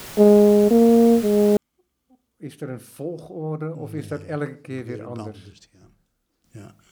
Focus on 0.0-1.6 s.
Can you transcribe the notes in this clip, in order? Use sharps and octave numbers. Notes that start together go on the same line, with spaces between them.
G#3
A#3
G#3